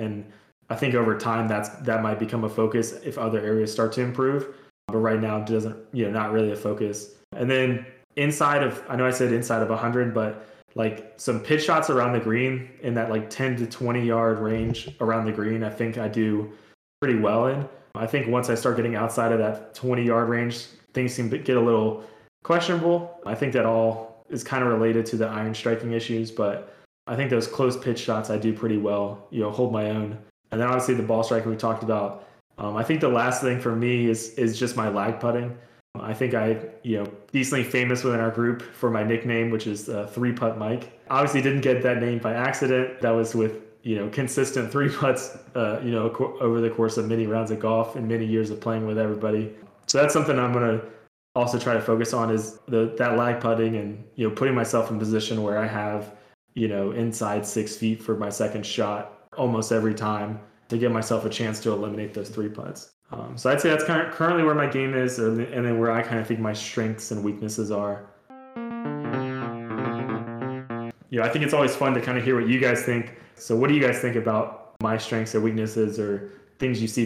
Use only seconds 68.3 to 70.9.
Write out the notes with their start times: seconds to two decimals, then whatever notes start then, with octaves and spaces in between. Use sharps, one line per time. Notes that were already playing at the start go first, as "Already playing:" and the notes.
Already playing: C4
68.56 A#3
68.71 A#3
68.85 D3
69.04 A#2
69.13 C3
69.42 A#2
69.70 A2
69.78 C3
69.85 A#2
69.99 C3
70.09 A2
70.13 A#2
70.27 A#2
70.41 C3
70.70 A#2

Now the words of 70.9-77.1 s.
You know, I think it's always fun to kind of hear what you guys think. So what do you guys think about my strengths or weaknesses or things you see